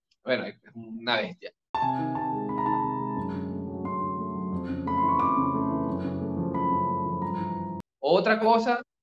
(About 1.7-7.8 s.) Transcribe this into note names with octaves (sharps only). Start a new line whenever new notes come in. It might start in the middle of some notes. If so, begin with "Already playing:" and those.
A5
C3 G#5
D#3
C3 A5
G#3
C3 B5
A#5
D#3 A5
A#5
C3
G#3
F#2
D3
A3
F#3
F#2 C6
D3
A3
F#3
F2
C#3
A3 B5
C6
E3
C#6
F2 D6
C#3
A3
E3
F#2
C#3
A3
F3
F#2 B5
C#3
A3
F3
G2 A#5
E3